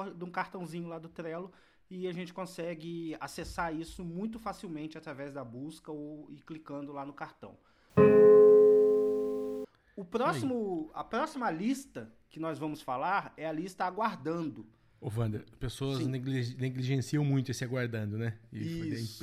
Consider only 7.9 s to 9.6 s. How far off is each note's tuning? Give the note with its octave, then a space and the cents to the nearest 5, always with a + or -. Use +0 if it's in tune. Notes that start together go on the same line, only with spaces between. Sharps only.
G#3 +30 C4 +0